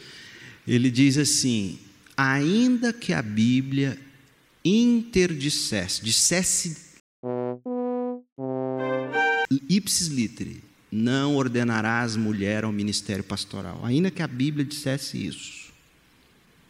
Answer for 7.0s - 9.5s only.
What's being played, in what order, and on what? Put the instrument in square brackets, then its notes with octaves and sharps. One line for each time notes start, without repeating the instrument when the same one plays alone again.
[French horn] B2
B3
C3
[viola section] D4 C5
A#4 G5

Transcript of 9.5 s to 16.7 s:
ipsis literi, não ordenarás mulher ao ministério pastoral, ainda que a Bíblia dissesse isso.